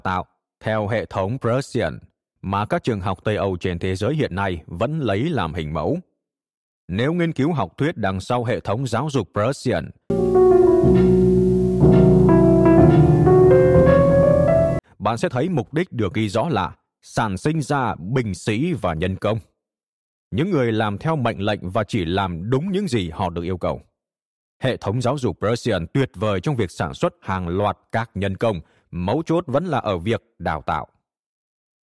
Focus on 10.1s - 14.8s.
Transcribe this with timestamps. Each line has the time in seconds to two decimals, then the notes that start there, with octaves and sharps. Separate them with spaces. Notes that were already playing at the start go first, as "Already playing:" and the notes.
Already playing: A#1 A#2 F3 G#3 G4 C#5
10.18 F#4
10.35 F#4
10.51 F4
10.62 F4
10.67 E4
10.83 C2 B2 F#3 F4
11.81 C2 C3 D#3 F#3
12.29 E4
12.65 E4
12.77 E1 D#2 D3 F4
13.26 F#4
13.51 C5
13.74 F1 E2 C3 C5
13.86 C#5
13.99 C5
14.11 C#5
14.23 D5
14.48 E5